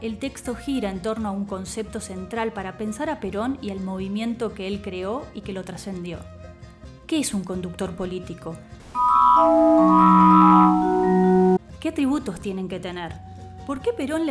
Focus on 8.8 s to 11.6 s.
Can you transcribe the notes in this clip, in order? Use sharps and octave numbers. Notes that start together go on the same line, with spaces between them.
B3 B5 D#6
C#6 E6
B3
B5 D#6
D#4 E5 G#5
D#4
F#3 A#5 C#6
B5 D#6
F#3 C#6 E6
B5 D#6
D#4 B5 D#6
C#6 E6
B3 G#5 B5
F#5 A#5
B3
F#4
F#3
F#4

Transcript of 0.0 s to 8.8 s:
el texto gira en torno a un concepto central para pensar a Perón y el movimiento que él creó y que lo trascendió. ¿Qué es un conductor político?